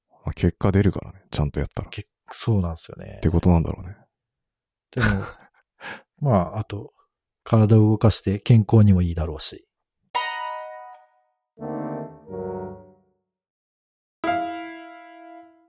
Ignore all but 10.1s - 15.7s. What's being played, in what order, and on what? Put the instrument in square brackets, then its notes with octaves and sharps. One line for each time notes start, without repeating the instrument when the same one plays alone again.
[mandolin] D#5 F#5 A#5 B5
[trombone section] D#2 D3 D#3 A3 A#3 C4
D2 G2 F#3 A3 A#4
[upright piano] E4 F5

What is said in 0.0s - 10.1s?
まあ結果出るからね。ちゃんとやったら。っ結そうなんですよね。てことなんだろうね。でも、まあ、あと、体を動かして健康にもいいだろうし。